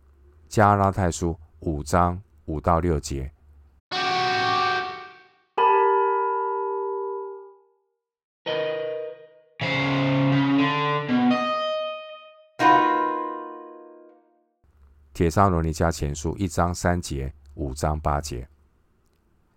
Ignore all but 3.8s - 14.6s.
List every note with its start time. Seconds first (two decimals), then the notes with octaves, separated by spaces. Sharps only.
3.93 F#4 G4
5.58 G4 A#4 G#5 A5 B5
8.46 A#4 B4 D#5
9.61 C#3 C5
10.32 C#3
10.58 D3
11.09 B2
11.31 D#5
12.59 A#3 D#4 F4 F#4 B4